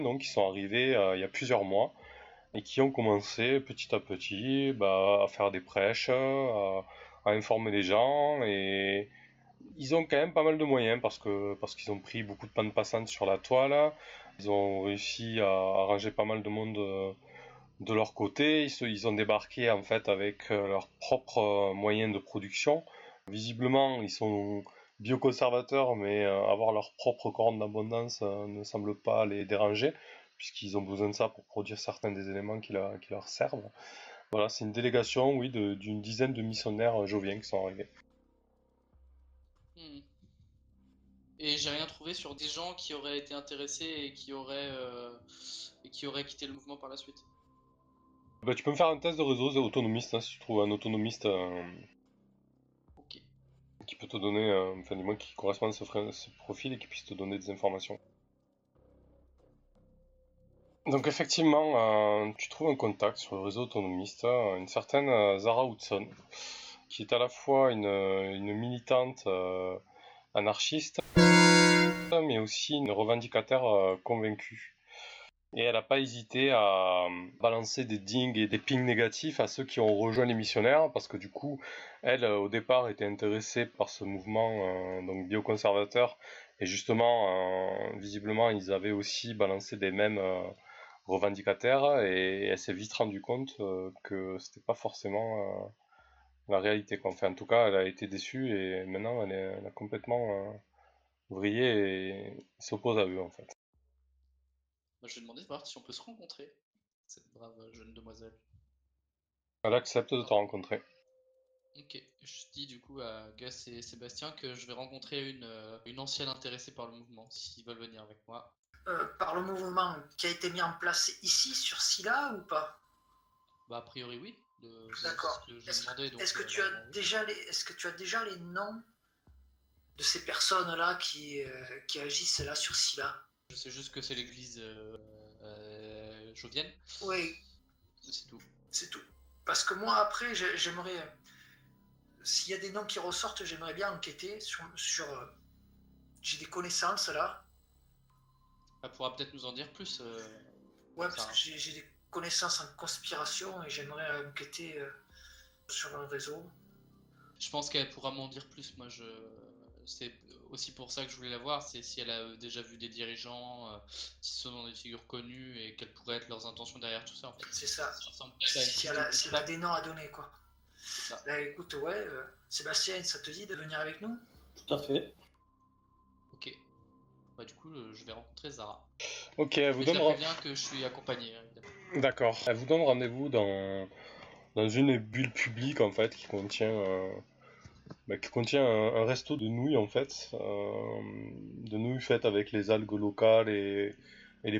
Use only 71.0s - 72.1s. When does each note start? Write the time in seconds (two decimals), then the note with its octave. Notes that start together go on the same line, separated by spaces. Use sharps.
71.17 F3 D#4 B4 C#5 F5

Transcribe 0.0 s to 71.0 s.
donc, qui sont arrivés euh, il y a plusieurs mois et qui ont commencé petit à petit bah, à faire des prêches, à, informer les gens et ils ont quand même pas mal de moyens parce que parce qu'ils ont pris beaucoup de panne passantes sur la toile, ils ont réussi à arranger pas mal de monde euh, de leur côté, ils, ils ont débarqué en fait avec leurs propres moyens de production. Visiblement, ils sont bioconservateurs, mais euh, avoir leur propre corne d'abondance euh, ne semble pas les déranger, puisqu'ils ont besoin de ça pour produire certains des éléments qui, leur servent. Voilà, c'est une délégation, oui, d'une dizaine de missionnaires euh, joviens qui sont arrivés. Hmm. Et j'ai rien trouvé sur des gens qui auraient été intéressés et qui auraient, et qui auraient quitté le mouvement par la suite. Bah, tu peux me faire un test de réseau autonomiste, hein, si tu trouves un autonomiste qui peut te donner, euh, enfin du moins qui correspond à ce, profil et qui puisse te donner des informations. Donc effectivement, euh, tu trouves un contact sur le réseau autonomiste, euh, une certaine Zara Hudson, qui est à la fois une, militante anarchiste,